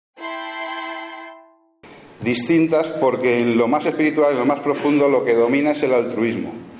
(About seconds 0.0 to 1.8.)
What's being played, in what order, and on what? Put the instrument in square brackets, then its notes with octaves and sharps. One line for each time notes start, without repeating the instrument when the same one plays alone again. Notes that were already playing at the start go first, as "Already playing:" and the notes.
[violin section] E4 G5 A5 C6 G6 C7